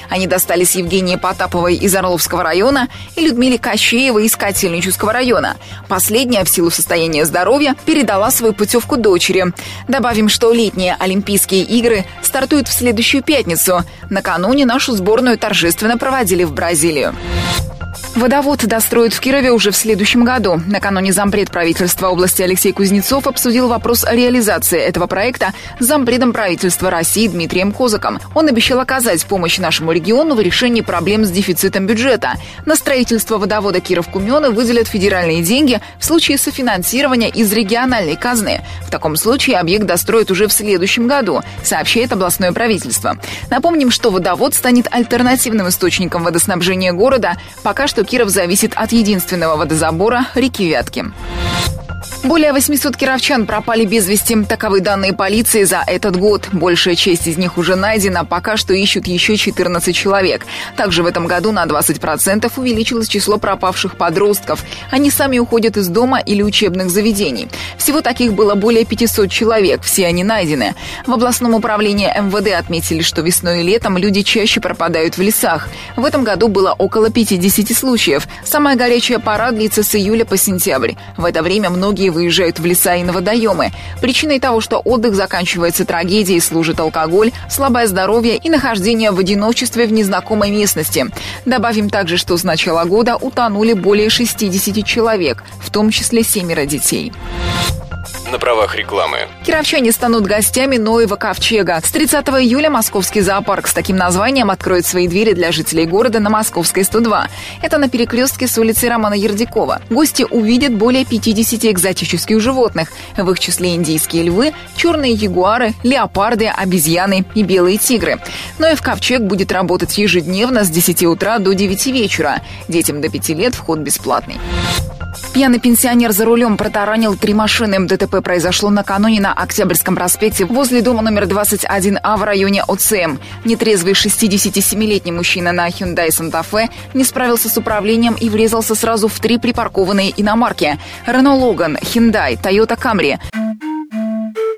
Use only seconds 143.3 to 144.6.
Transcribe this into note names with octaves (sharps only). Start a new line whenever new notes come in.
A3
D#4
A3
A4